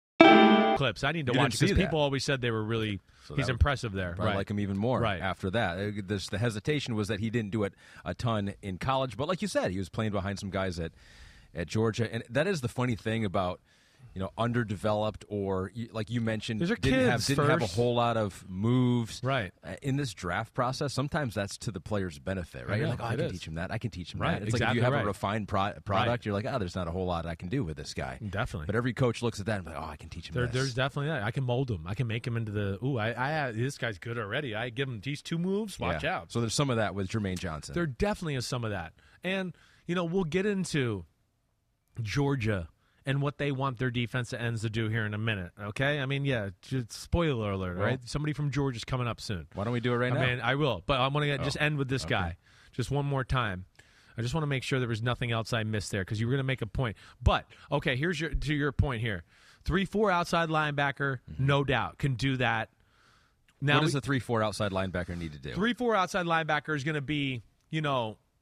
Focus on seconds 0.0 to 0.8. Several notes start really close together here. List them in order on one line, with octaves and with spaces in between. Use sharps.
E4 G4 A3 G#3